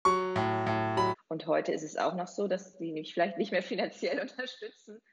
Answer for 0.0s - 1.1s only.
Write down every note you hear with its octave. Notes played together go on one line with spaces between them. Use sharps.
F#3 C#6
A2
A2
F#3 B5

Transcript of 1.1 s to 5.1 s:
Und heute ist es auch noch so, dass die mich vielleicht nicht mehr finanziell unterstützen